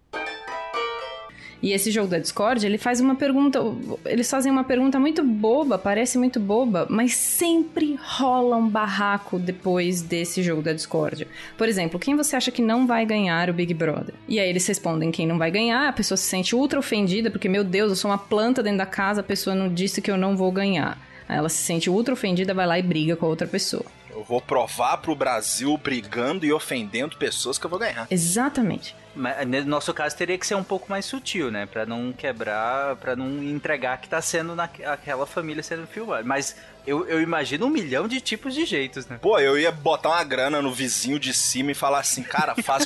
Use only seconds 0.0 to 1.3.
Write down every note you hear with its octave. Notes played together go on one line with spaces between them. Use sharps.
D#4 A4 D#5 F#5 G5
A5
D#5 E5 B5
A#4 E5 F#5 D6
C5 E5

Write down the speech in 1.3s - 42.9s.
E esse jogo da Discord, ele faz uma pergunta. Eles fazem uma pergunta muito boba, parece muito boba, mas sempre rola um barraco depois desse jogo da Discord. Por exemplo, quem você acha que não vai ganhar o Big Brother? E aí eles respondem quem não vai ganhar, a pessoa se sente ultra ofendida, porque, meu Deus, eu sou uma planta dentro da casa, a pessoa não disse que eu não vou ganhar. Aí ela se sente ultra ofendida, vai lá e briga com a outra pessoa. Eu vou provar pro Brasil brigando e ofendendo pessoas que eu vou ganhar. Exatamente. Mas no nosso caso teria que ser um pouco mais sutil, né? Pra não quebrar, pra não entregar que tá sendo na, aquela família sendo filmada. Mas eu, eu imagino um milhão de tipos de jeitos, né? Pô, eu ia botar uma grana no vizinho de cima e falar assim, cara, faz